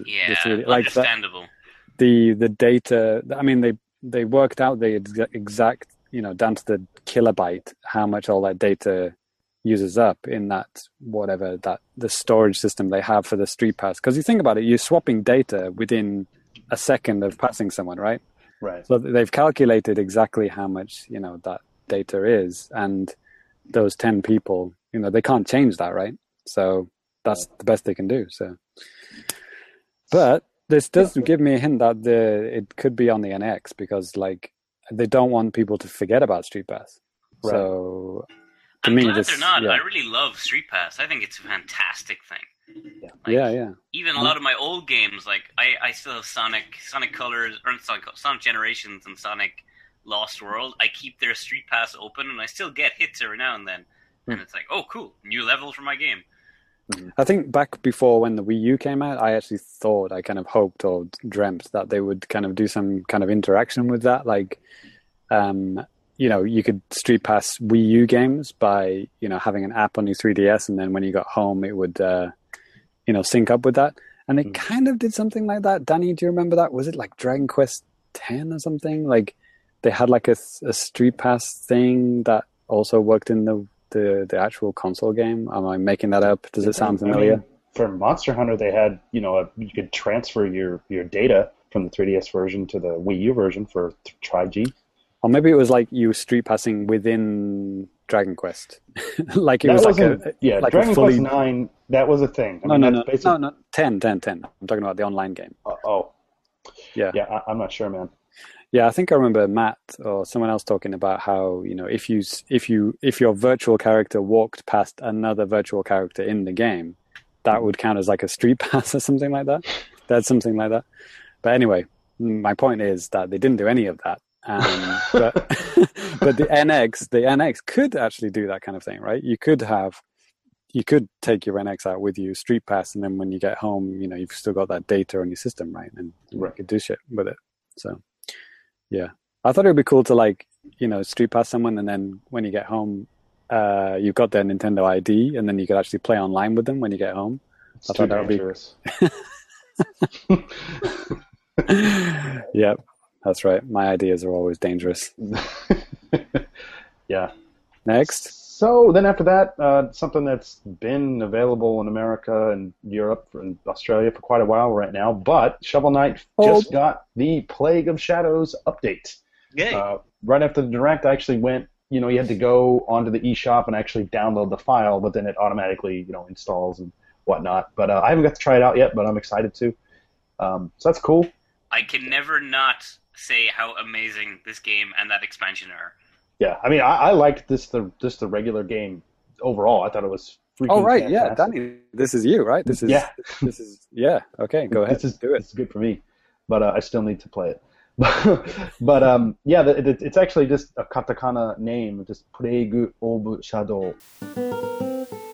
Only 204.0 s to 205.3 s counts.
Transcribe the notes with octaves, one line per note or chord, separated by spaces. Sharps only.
D4
B3
A#4
A#4
C4
A4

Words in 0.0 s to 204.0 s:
Yeah, like understandable. The, the the data. I mean, they they worked out the exact you know down to the kilobyte how much all that data uses up in that whatever that the storage system they have for the street pass. Because you think about it you're swapping data within a second of passing someone right? Right. So they've calculated exactly how much you know that data is and those 10 people you know they can't change that right? So that's the best they can do so. But this does give me a hint that the it could be on the NX because like they don't want people to forget about Street Pass. Right. So to I'm me, glad this, they're not. Yeah. I really love Street Pass. I think it's a fantastic thing. Yeah, like, yeah, yeah. Even a lot of my old games, like I, I still have Sonic, Sonic Colors, or Sonic, Sonic Generations, and Sonic Lost World. I keep their Street Pass open, and I still get hits every now and then. Mm. And it's like, oh, cool, new level for my game. I think back before when the Wii U came out, I actually thought, I kind of hoped or dreamt that they would kind of do some kind of interaction with that, like um, you know, you could street pass Wii U games by, you know, having an app on your 3DS, and then when you got home, it would, uh, you know, sync up with that. And they mm. kind of did something like that. Danny, do you remember that? Was it like Dragon Quest 10 or something? Like they had like a, a street pass thing that also worked in the, the, the actual console game. Am I making that up? Does it sound familiar? I mean, for Monster Hunter, they had, you know, a, you could transfer your, your data from the 3DS version to the Wii U version for Tri-G. Or maybe it was like you were street passing within Dragon Quest, like it that was like a yeah like Dragon fully... Quest Nine. That was a thing. I no, mean, no, no, basic... no, no, 10, 10, 10. I'm talking about the online game. Uh, oh, yeah, yeah. I, I'm not sure, man. Yeah, I think I remember Matt or someone else talking about how you know if you if you if your virtual character walked past another virtual character in the game, that would count as like a street pass or something like that. That's something like that. But anyway, my point is that they didn't do any of that. Um, but but the NX the NX could actually do that kind of thing, right? You could have you could take your NX out with you, street pass, and then when you get home, you know you've still got that data on your system, right? And right. you could do shit with it. So yeah, I thought it would be cool to like you know street pass someone, and then when you get home, uh, you've got their Nintendo ID, and then you could actually play online with them when you get home. It's I thought that would be. yep, that's right. My ideas are always dangerous. yeah. Next. So then after that, uh, something that's been available in America and Europe and Australia for quite a while right now, but Shovel Knight oh. just got the Plague of Shadows update. Yay. Uh, right after the direct, I actually went. You know, you had to go onto the eShop and actually download the file, but then it automatically, you know, installs and whatnot. But uh, I haven't got to try it out yet, but I'm excited to. Um, so that's cool. I can never not say how amazing this game and that expansion are. Yeah, I mean, I, I liked this the just the regular game overall. I thought it was. Oh right, fantastic. yeah, Danny, this is you, right? This is yeah, this is yeah. Okay, go ahead. This is do it. It's good for me, but uh, I still need to play it. but um, yeah, it, it's actually just a katakana name, just Plague of Shadow.